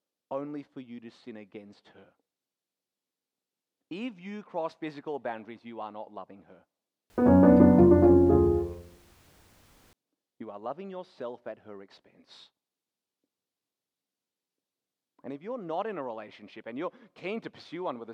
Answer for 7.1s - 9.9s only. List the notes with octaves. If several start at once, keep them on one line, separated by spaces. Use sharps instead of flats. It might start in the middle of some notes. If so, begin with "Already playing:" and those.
B3
F#2 C#4
B3 D4
F#1
B3 D4
F1 F4
D4
F2 C#4 F4
D2 F4 G#4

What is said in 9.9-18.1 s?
You are loving yourself at her expense. And if you're not in a relationship and you're keen to pursue one with a